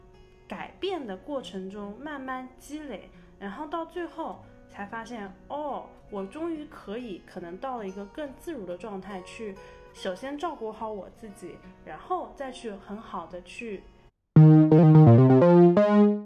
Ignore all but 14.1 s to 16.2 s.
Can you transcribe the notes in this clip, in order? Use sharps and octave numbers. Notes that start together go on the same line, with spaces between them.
D#3
D#3
F3
D#3
D#3
A#2
C3
C3
F3
G#3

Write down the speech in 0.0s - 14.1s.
改变的过程中慢慢积累，然后到最后，才发现哦，我终于可以可能到了一个更自如的状态去，首先照顾好我自己，然后再去很好的去